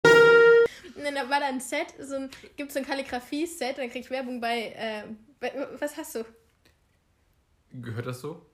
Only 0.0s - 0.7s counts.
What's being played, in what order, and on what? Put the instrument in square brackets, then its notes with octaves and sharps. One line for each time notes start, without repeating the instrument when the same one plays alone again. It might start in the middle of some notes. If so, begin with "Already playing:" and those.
[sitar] A#4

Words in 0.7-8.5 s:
Und dann war da ein Set, so ein, gibt so ein Kalligrafie-Set und dann krieg ich Werbung bei, äh, bei, was hast du? Gehört das so?